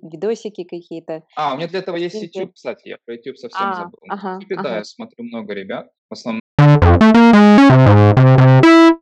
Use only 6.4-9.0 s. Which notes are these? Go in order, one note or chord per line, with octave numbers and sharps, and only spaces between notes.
D3
F2
A3
A#3
G#3
C#4
C3
G#2
C3
C3
E4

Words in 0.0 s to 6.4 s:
видосики какие-то? А, у меня для этого есть YouTube, кстати, я про YouTube совсем а, забыл. Ага, YouTube, ага. да, я смотрю много ребят, в основном